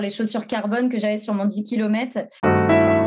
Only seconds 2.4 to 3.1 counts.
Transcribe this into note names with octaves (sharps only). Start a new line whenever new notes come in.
G2 D#3 A3 C4 D#4 F#4
E4 E5
E5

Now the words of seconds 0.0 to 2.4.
les chaussures carbone que j'avais sur mon 10 km,